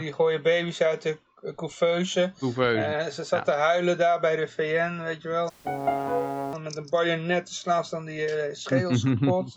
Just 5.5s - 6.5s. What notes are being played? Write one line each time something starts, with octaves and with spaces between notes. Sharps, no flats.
C#3 F#5
F5
B4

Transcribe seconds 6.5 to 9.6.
En met een bajonet slaan ze dan die schedels kapot.